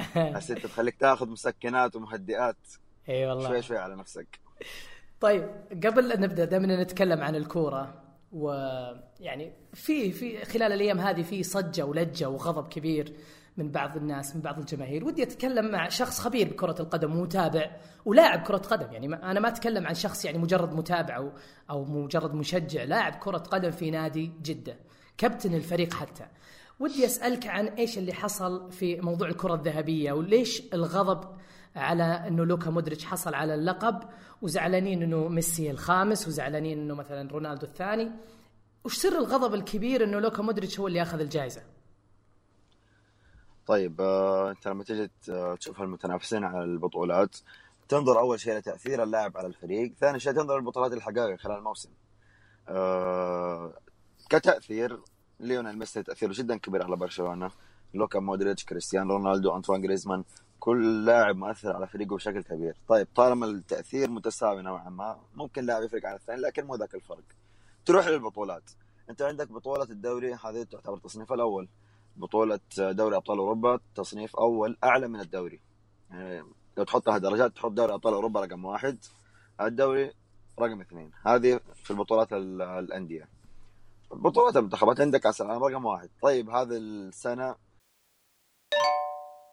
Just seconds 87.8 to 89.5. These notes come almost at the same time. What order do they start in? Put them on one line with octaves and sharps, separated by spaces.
D5 A#5 C6 F#5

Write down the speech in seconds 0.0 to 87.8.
الستة تخليك تاخذ مسكنات ومهدئات. إي والله. شوي شوي على نفسك. طيب قبل أن نبدأ دائما نتكلم عن الكورة ويعني في في خلال الأيام هذه في صجة ولجة وغضب كبير. من بعض الناس من بعض الجماهير. ودي أتكلم مع شخص خبير بكرة القدم ومتابع ولاعب كرة قدم. يعني أنا ما أتكلم عن شخص يعني مجرد متابع أو أو مجرد مشجع لاعب كرة قدم في نادي جدة. كابتن الفريق حتى. ودي أسألك عن إيش اللي حصل في موضوع الكرة الذهبية وليش الغضب على إنه لوكا مودريتش حصل على اللقب وزعلانين إنه ميسي الخامس وزعلانين إنه مثلا رونالدو الثاني. وش سر الغضب الكبير إنه لوكا مودريتش هو اللي أخذ الجائزة؟ طيب آه، انت لما تجي تشوف المتنافسين على البطولات تنظر أول شيء لتاثير اللاعب على الفريق، ثاني شيء تنظر للبطولات الحقائق خلال الموسم. أه كتأثير ليونيل ميسي تأثيره جدا كبير على برشلونة، لوكا مودريتش، كريستيانو رونالدو، أنطوان جريزمان، كل لاعب مؤثر على فريقه بشكل كبير، طيب طالما التأثير متساوي نوعا ما، ممكن لاعب يفرق عن الثاني لكن مو ذاك الفرق. تروح للبطولات، أنت عندك بطولة الدوري هذه تعتبر التصنيف الأول، بطولة دوري أبطال أوروبا تصنيف أول أعلى من الدوري. يعني لو تحطها درجات تحط دوري أبطال أوروبا رقم واحد الدوري رقم اثنين. هذه في البطولات الأندية. بطولات المنتخبات عندك كأس العالم رقم واحد. طيب هذه السنة